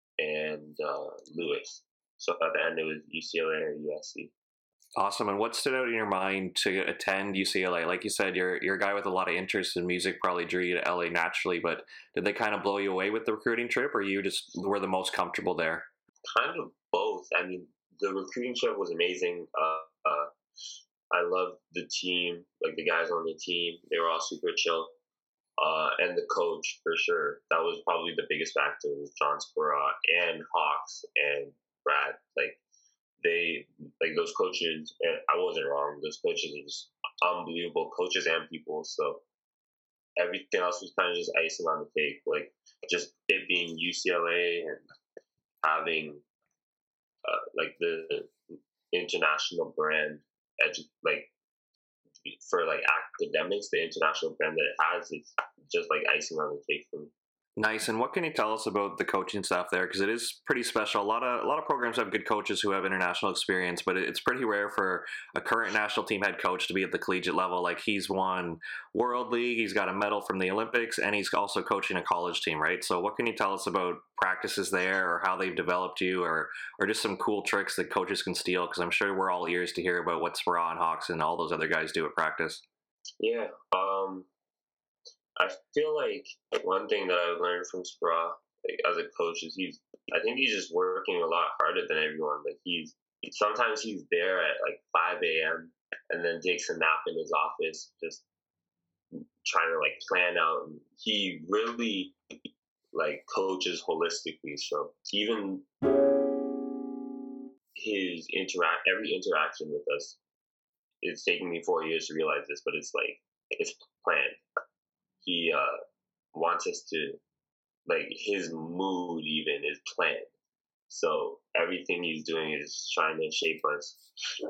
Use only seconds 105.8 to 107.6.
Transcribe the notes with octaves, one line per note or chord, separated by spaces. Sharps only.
B3 C#4 E4 G4 G#4 C#5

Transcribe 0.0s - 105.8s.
and uh, Lewis. So at the end, it was UCLA or USC. Awesome. And what stood out in your mind to attend UCLA? Like you said, you're you're a guy with a lot of interest in music, probably drew you to LA naturally. But did they kind of blow you away with the recruiting trip, or you just were the most comfortable there? Kind of both. I mean, the recruiting trip was amazing. Uh, uh, I loved the team, like the guys on the team. They were all super chill uh, and the coach for sure. That was probably the biggest factor was John Speraw and Hawks and Brad. Like they, like those coaches. And I wasn't wrong. Those coaches are just unbelievable coaches and people. So everything else was kind of just icing on the cake. Like just it being UCLA and having uh, like the international brand, edu- like for like academics, the international brand that it has is just like icing on the cake for me. Nice. And what can you tell us about the coaching staff there? Because it is pretty special. A lot of a lot of programs have good coaches who have international experience, but it's pretty rare for a current national team head coach to be at the collegiate level. Like he's won World League, he's got a medal from the Olympics, and he's also coaching a college team, right? So, what can you tell us about practices there, or how they've developed you, or or just some cool tricks that coaches can steal? Because I'm sure we're all ears to hear about what Speraw and Hawks and all those other guys do at practice. Yeah. Um I feel like one thing that I've learned from Speraw, like as a coach, is he's. I think he's just working a lot harder than everyone. Like he's sometimes he's there at like 5 a.m. and then takes a nap in his office, just trying to like plan out. And he really like coaches holistically. So even